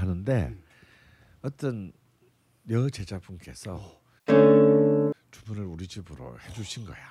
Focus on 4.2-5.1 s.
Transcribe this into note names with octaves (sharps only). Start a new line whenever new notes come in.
D3 A3 C#4